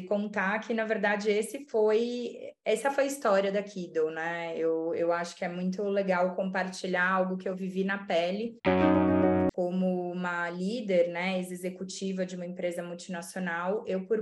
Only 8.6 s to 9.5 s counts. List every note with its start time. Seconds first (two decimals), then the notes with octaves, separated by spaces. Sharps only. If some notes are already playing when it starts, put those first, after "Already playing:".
8.66 F#2 C#4 F#4
8.80 D#4
8.95 C#4
9.08 D#4
9.22 C#4 F#4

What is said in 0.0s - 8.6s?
contar que, na verdade, esse foi essa foi a história da Kido, né? Eu, eu acho que é muito legal compartilhar algo que eu vivi na pele